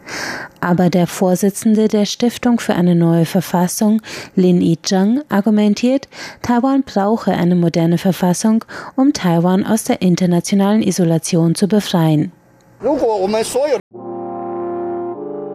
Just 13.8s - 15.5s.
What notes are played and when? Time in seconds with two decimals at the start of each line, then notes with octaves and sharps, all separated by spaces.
13.93 A#2 G3 C4 F4
15.14 D3 G3 D4 F4 G#4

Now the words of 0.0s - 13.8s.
Aber der Vorsitzende der Stiftung für eine neue Verfassung, Lin Yicheng, argumentiert, Taiwan brauche eine moderne Verfassung, um Taiwan aus der internationalen Isolation zu befreien.